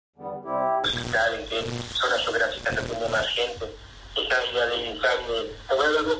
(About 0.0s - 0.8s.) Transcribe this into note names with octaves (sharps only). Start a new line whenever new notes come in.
E2 D3 G3 B3
C3 G3 C4 E4 G4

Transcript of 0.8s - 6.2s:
hospital, en qué zona geográfica se atiende más gente. Del ensayo de te voy a dar lo